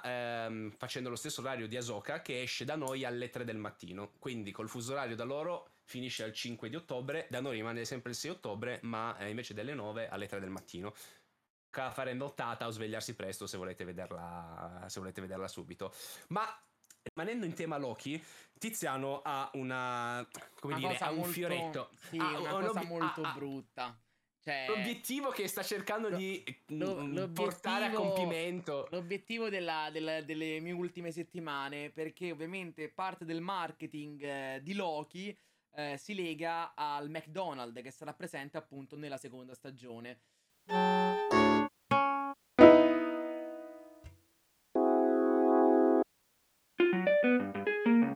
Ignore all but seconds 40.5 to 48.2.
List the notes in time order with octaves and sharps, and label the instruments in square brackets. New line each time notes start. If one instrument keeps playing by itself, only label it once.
[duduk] F#3 [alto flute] G#4 [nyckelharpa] G5 A5
[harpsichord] D2 A2 [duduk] D4 [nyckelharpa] C#5
[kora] C#4
[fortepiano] B3 D#4 E4
[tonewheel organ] C4 E4 F#4 G#4
[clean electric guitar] F4
F#3
D5
B3
G2
G2
G#4
A#3
C#2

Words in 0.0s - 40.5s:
ehm, facendo lo stesso orario di Asoka che esce da noi alle 3 del mattino. Quindi col fuso orario da loro finisce al 5 di ottobre, da noi rimane sempre il 6 ottobre, ma eh, invece delle 9 alle 3 del mattino. Fare nottata o svegliarsi presto se volete vederla, se volete vederla subito. Ma rimanendo in tema Loki, Tiziano ha una come una dire, ha un molto, fioretto. Sì, ah, una cosa molto ah, brutta. Cioè, l'obiettivo che sta cercando lo, di lo, portare a compimento. L'obiettivo della, della, delle mie ultime settimane, perché ovviamente parte del marketing eh, di Loki eh, si lega al McDonald's che sarà presente appunto nella seconda stagione.